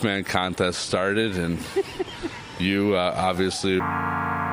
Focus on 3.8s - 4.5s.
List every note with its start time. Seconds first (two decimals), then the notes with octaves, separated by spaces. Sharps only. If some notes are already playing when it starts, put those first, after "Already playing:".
Already playing: F#2 D3 F3 A#3 C#4
3.91 G#5